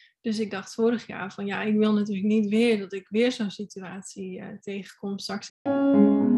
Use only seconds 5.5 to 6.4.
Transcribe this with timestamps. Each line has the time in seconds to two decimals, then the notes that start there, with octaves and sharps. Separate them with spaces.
5.66 C#4
5.94 G#3
6.20 B2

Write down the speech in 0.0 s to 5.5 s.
Dus ik dacht vorig jaar van ja, ik wil natuurlijk niet weer dat ik weer zo'n situatie uh, tegenkom straks.